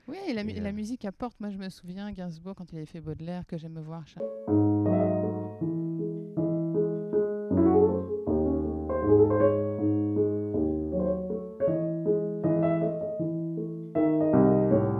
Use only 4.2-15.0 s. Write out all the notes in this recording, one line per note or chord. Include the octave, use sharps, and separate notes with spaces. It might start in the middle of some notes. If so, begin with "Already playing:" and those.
Already playing: A3 C#5
G#2
F#3 D#5
E5
D#5
A3
E3
G#3
E3 D#5
G#3
G#3
F#2
E4
F#4
G#4
A4
A3 C5
G#4
D#2 D#4
C#4
A3
C5
G#2
G#4
A4
C5
G#3 C#5
G#2
G#3
D#2
F#3 C#5
C5
C#5
A3
C#5
E3 D#5
G#3
E3 D#5
D#5
E5
A3 D#5
D#5
E3
A3
D#3 E5
D#5
C2
D#5
A2 C#5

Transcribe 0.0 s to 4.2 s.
Oui, et la, mu- Et, la euh, musique apporte. Moi, je me souviens, Gainsbourg, quand il avait fait Baudelaire, que j'aime me voir chez